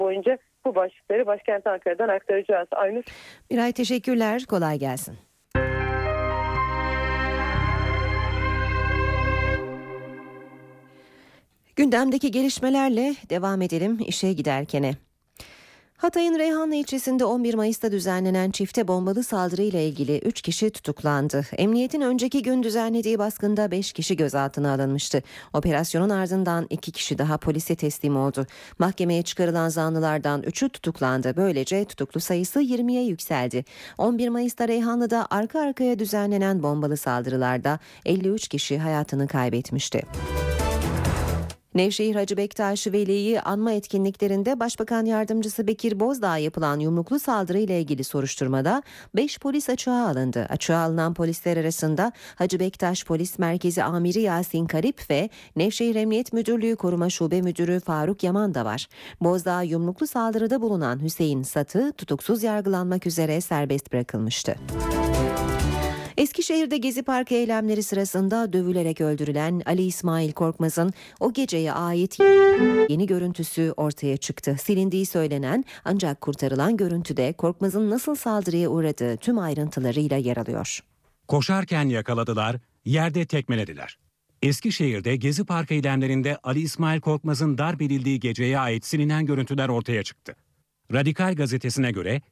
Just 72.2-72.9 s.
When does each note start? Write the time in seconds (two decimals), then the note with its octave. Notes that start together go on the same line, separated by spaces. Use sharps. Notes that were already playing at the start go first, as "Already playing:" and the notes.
Already playing: G4
72.57 G3 B3 A4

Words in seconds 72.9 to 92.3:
yeni görüntüsü ortaya çıktı. Silindiği söylenen ancak kurtarılan görüntüde Korkmaz'ın nasıl saldırıya uğradığı tüm ayrıntılarıyla yer alıyor. Koşarken yakaladılar, yerde tekmelediler. Eskişehir'de Gezi Parkı eylemlerinde Ali İsmail Korkmaz'ın darp edildiği geceye ait silinen görüntüler ortaya çıktı. Radikal gazetesine göre